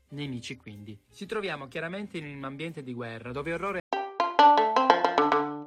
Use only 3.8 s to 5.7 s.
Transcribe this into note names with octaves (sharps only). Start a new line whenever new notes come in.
G4
F4
D4
A3
C4
F3
F3
D3
D3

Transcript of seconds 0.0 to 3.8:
nemici quindi. Ci troviamo chiaramente in un ambiente di guerra, dove orrore